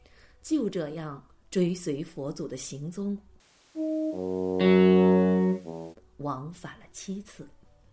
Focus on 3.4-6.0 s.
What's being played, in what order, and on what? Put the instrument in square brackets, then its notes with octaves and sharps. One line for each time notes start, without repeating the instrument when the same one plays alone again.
[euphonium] D#4
F#2
[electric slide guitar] F#3
[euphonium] E2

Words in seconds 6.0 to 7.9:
往返了七次。